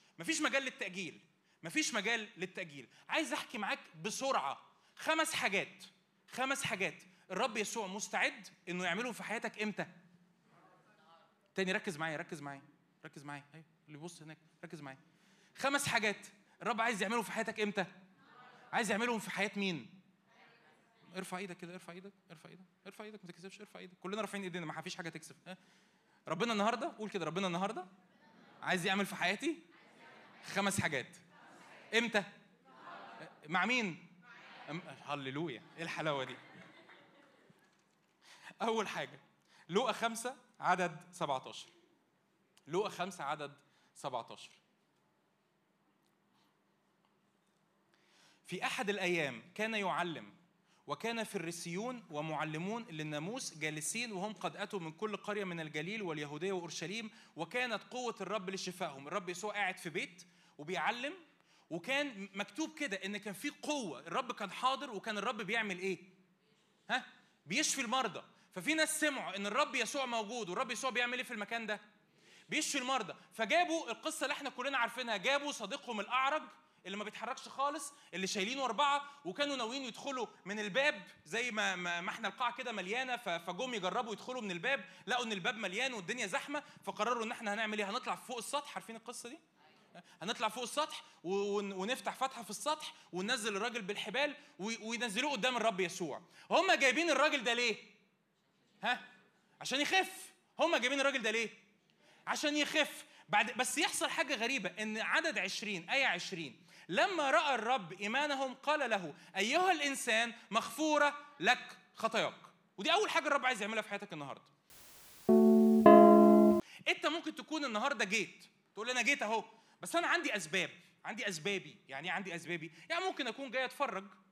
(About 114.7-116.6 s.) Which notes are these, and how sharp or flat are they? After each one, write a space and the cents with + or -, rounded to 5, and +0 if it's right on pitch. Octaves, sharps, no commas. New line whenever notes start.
A3 +10 F#4 +0
G#3 +25 C#4 +30 F4 -35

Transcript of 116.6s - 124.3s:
أنت ممكن تكون النهاردة جيت تقول أنا جيت أهو بس أنا عندي أسباب عندي أسبابي. يعني إيه عندي أسبابي؟ يعني ممكن أكون جاي أتفرج